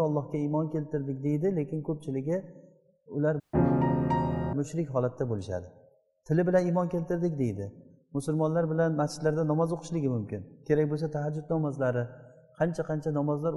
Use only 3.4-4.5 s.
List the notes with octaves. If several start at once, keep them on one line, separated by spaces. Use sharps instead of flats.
E1 E2 C#3 F3
A#5
A#5